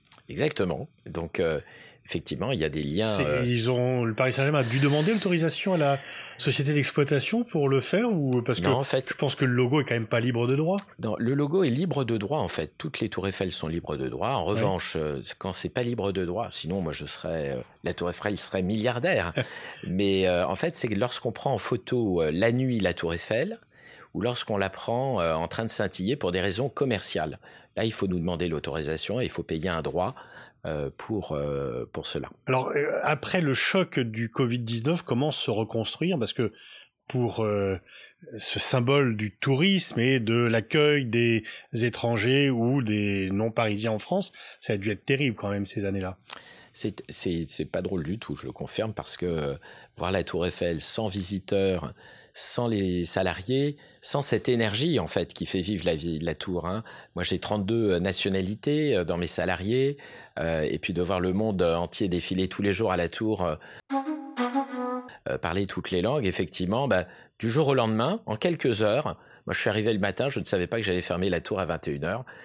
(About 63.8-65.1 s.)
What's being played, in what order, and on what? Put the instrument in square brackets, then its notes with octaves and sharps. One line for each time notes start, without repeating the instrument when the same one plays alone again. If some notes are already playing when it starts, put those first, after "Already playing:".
[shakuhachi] C#4
D#4
B3
C#4
B3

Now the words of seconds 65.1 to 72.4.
parler toutes les langues, effectivement, bah, du jour au lendemain, en quelques heures, moi, je suis arrivé le matin, je ne savais pas que j'allais fermer la tour à 21h.